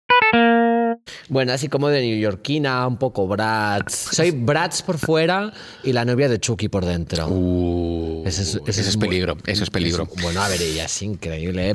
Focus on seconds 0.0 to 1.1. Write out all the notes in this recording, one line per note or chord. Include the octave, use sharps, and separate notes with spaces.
B4
A4
A#3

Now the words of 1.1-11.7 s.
Bueno, así como de neoyorquina, un poco Bratz. Soy Bratz por fuera y la novia de Chucky por dentro. Uh, Ese es, ese ese es muy- peligro, eso es peligro. Bueno, a ver, ella es increíble, ¿eh?